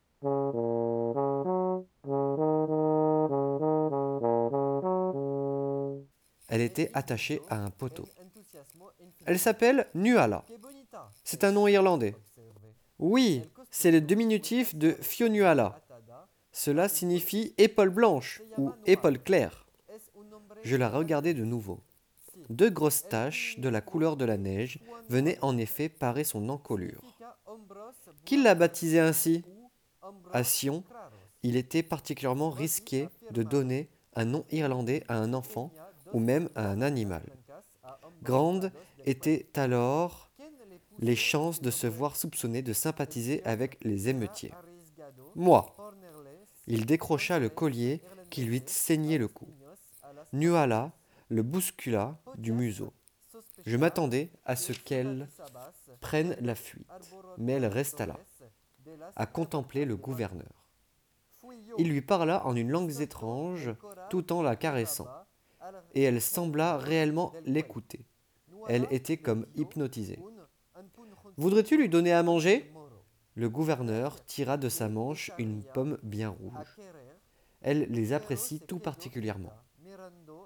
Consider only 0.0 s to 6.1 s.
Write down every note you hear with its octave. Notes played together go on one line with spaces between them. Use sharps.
C#3
A#2
C#3
F#3
C#3
D#3
D#3
C#3
D#3
C#3
A#2
C#3
F#3
C#3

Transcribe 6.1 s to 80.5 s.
Elle était attachée à un poteau. Elle s'appelle Nuala. C'est un nom irlandais. Oui, c'est le diminutif de Fionuala. Cela signifie épaule blanche ou épaule claire. Je la regardai de nouveau. Deux grosses taches de la couleur de la neige venaient en effet parer son encolure. Qui l'a baptisé ainsi? À Sion, il était particulièrement risqué de donner un nom irlandais à un enfant ou même à un animal. Grandes étaient alors les chances de se voir soupçonné de sympathiser avec les émeutiers. Moi. Il décrocha le collier qui lui saignait le cou. Nuala le bouscula du museau. Je m'attendais à ce qu'elle prenne la fuite, mais elle resta là, à contempler le gouverneur. Il lui parla en une langue étrange, tout en la caressant, et elle sembla réellement l'écouter. Elle était comme hypnotisée. Voudrais-tu lui donner à manger? Le gouverneur tira de sa manche une pomme bien rouge. Elle les apprécie tout particulièrement.